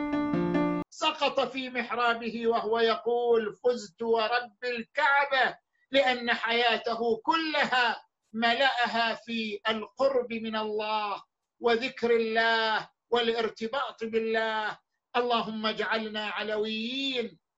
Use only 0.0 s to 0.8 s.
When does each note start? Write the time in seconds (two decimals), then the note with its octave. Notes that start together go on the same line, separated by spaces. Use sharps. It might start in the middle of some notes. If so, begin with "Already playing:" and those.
Already playing: D4
0.13 D4
0.33 F3
0.54 D4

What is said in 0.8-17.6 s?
سقط في محرابه وهو يقول فزت ورب الكعبة لأن حياته كلها ملأها في القرب من الله وذكر الله والارتباط بالله. اللهم اجعلنا علويين